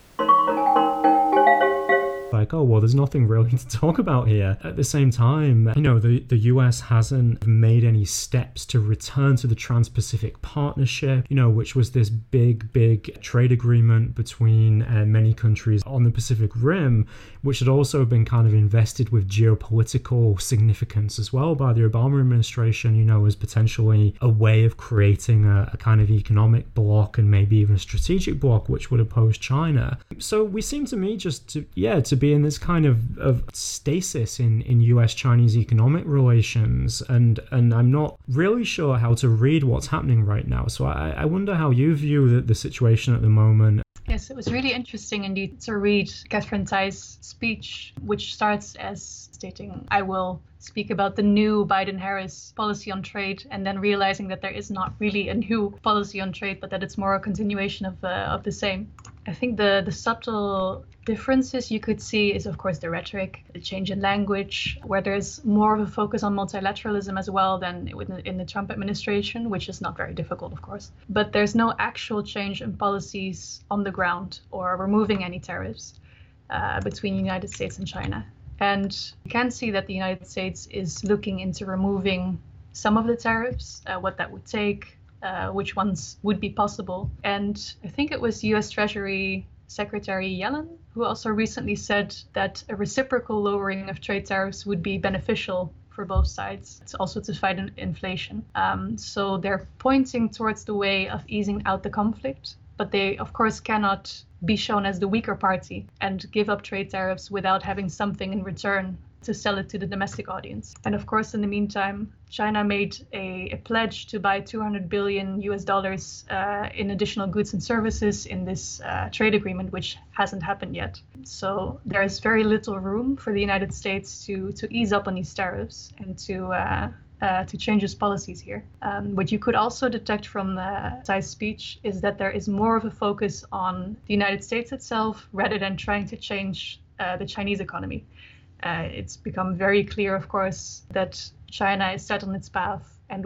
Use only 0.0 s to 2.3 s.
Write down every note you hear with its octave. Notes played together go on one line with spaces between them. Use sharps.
D#4 A#4 C#5 C6
C#6
C6
D#4 A#4 C#5 A#5
G#5
G5
D#4 A#4 C#5 C6
D#4 A#4 C#5 G5
G4 C#5 G#5
F5
G4 C#5 F5
G4 C#5 F5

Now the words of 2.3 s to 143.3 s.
like, oh, well, there's nothing really to talk about here. At the same time, you know, the, the US hasn't made any steps to return to the Trans Pacific Partnership, you know, which was this big, big trade agreement agreement between uh, many countries on the Pacific Rim, which had also been kind of invested with geopolitical significance as well by the Obama administration, you know, as potentially a way of creating a, a kind of economic bloc and maybe even a strategic bloc which would oppose China. So we seem to me just to, yeah, to be in this kind of, of stasis in, in US Chinese economic relations. And, and I'm not really sure how to read what's happening right now. So I, I wonder how you view the, the situation at the moment Yes, it was really interesting indeed to read Katherine Tai's speech, which starts as stating, I will speak about the new Biden Harris policy on trade, and then realizing that there is not really a new policy on trade, but that it's more a continuation of, uh, of the same. I think the, the subtle differences you could see is, of course, the rhetoric, the change in language, where there's more of a focus on multilateralism as well than in the Trump administration, which is not very difficult, of course. But there's no actual change in policies on the ground or removing any tariffs uh, between the United States and China. And you can see that the United States is looking into removing some of the tariffs, uh, what that would take, uh, which ones would be possible. And I think it was US Treasury Secretary Yellen who also recently said that a reciprocal lowering of trade tariffs would be beneficial for both sides. It's also to fight inflation. Um, so they're pointing towards the way of easing out the conflict, but they, of course, cannot be shown as the weaker party and give up trade tariffs without having something in return to sell it to the domestic audience. And of course, in the meantime, China made a, a pledge to buy 200 billion US dollars uh, in additional goods and services in this uh, trade agreement, which hasn't happened yet. So there is very little room for the United States to to ease up on these tariffs and to uh, uh, to change its policies here. Um, what you could also detect from the Tai's speech is that there is more of a focus on the United States itself rather than trying to change uh, the Chinese economy. Uh, it's become very clear, of course, that China is set on its path and